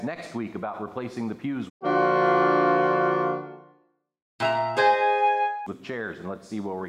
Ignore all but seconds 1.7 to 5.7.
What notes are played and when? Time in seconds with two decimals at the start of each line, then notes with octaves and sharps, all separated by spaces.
1.84 D3 F3 A#3 D4 F4 F#4
4.40 A#2 E5 A#5
4.77 G#4 C5 D#5 G#5